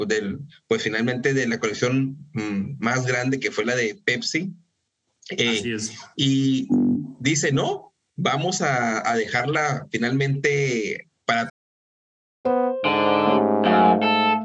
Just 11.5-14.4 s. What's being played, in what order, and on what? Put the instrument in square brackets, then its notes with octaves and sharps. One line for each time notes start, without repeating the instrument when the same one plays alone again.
[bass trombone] B3 [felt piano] C5
[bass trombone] G#2 [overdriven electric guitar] D3
[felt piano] A3 C#4 G4
[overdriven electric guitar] F#2 [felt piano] A3 F5
[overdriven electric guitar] A4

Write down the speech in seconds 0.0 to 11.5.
del, pues finalmente de la colección mm, más grande que fue la de Pepsi. Eh, y dice, no, vamos a, a, dejarla finalmente para